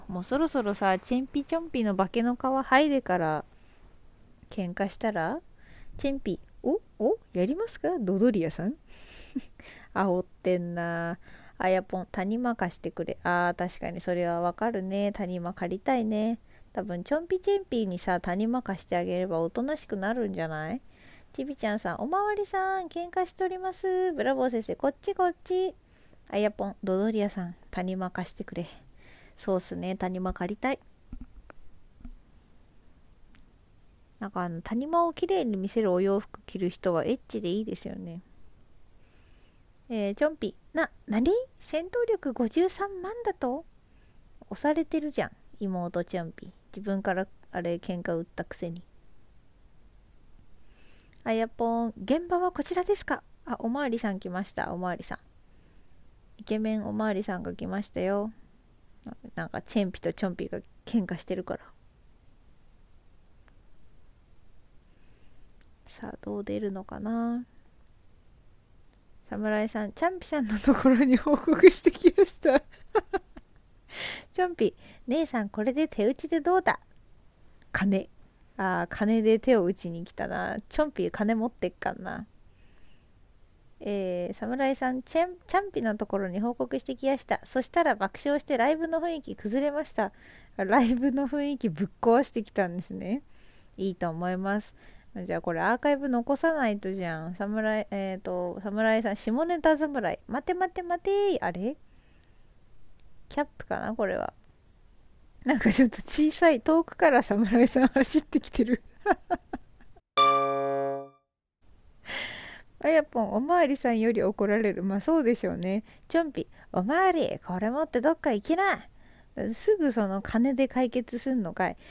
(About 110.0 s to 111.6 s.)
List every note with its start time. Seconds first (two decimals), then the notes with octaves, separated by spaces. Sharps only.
110.17 C#3 D6